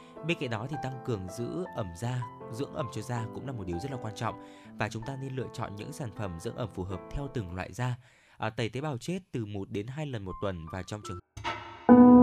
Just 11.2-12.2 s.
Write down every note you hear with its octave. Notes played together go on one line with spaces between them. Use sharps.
B3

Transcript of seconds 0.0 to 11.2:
Bên cạnh đó thì tăng cường giữ ẩm da, dưỡng ẩm cho da cũng là một điều rất là quan trọng và chúng ta nên lựa chọn những sản phẩm dưỡng ẩm phù hợp theo từng loại da à, tẩy tế bào chết từ 1 đến 2 lần một tuần và trong trường